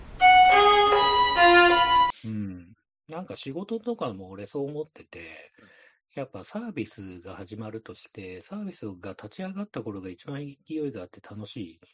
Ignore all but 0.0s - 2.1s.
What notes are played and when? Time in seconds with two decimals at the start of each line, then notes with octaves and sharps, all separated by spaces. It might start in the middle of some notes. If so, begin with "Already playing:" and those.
0.20 F#5
0.52 G#4
0.95 B5
1.39 F4
1.72 B5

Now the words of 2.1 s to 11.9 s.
うん。なんか仕事とかも俺そう思ってて、やっぱサービスが始まるとして、サービスが立ち上がった頃が一番勢いがあって楽しい。